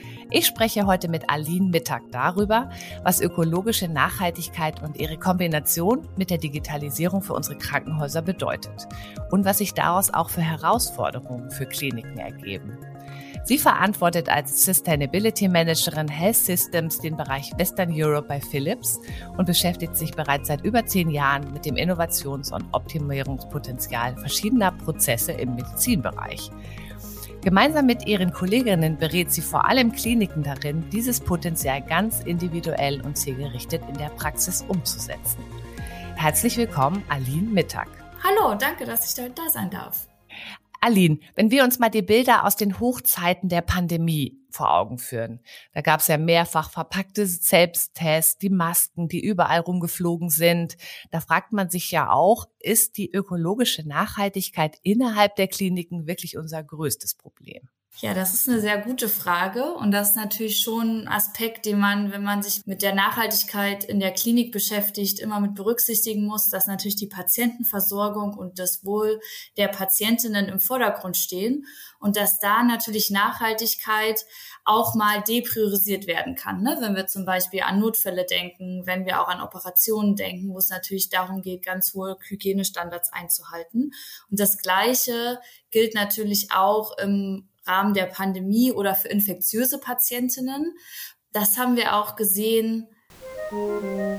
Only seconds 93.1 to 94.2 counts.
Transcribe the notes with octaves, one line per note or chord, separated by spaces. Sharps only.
C5
D#5
G#3 A#5
F4
G3 C5
D#5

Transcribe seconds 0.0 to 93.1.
Ich spreche heute mit Aline Mittag darüber, was ökologische Nachhaltigkeit und ihre Kombination mit der Digitalisierung für unsere Krankenhäuser bedeutet und was sich daraus auch für Herausforderungen für Kliniken ergeben. Sie verantwortet als Sustainability Managerin Health Systems den Bereich Western Europe bei Philips und beschäftigt sich bereits seit über zehn Jahren mit dem Innovations- und Optimierungspotenzial verschiedener Prozesse im Medizinbereich. Gemeinsam mit ihren Kolleginnen berät sie vor allem Kliniken darin, dieses Potenzial ganz individuell und zielgerichtet in der Praxis umzusetzen. Herzlich willkommen, Aline Mittag. Hallo, danke, dass ich da sein darf. Aline, wenn wir uns mal die Bilder aus den Hochzeiten der Pandemie vor Augen führen. Da gab es ja mehrfach verpackte Selbsttests, die Masken, die überall rumgeflogen sind. Da fragt man sich ja auch, ist die ökologische Nachhaltigkeit innerhalb der Kliniken wirklich unser größtes Problem? Ja, das ist eine sehr gute Frage und das ist natürlich schon ein Aspekt, den man, wenn man sich mit der Nachhaltigkeit in der Klinik beschäftigt, immer mit berücksichtigen muss, dass natürlich die Patientenversorgung und das Wohl der Patientinnen im Vordergrund stehen und dass da natürlich Nachhaltigkeit auch mal depriorisiert werden kann. Ne? Wenn wir zum Beispiel an Notfälle denken, wenn wir auch an Operationen denken, wo es natürlich darum geht, ganz hohe Hygienestandards einzuhalten. Und das Gleiche gilt natürlich auch im Rahmen der Pandemie oder für infektiöse Patientinnen. Das haben wir auch gesehen,